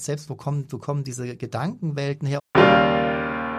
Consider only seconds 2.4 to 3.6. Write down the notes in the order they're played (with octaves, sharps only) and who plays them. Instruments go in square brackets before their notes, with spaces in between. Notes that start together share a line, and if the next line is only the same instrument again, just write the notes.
[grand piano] D#2 C#3 G3 A#3 F4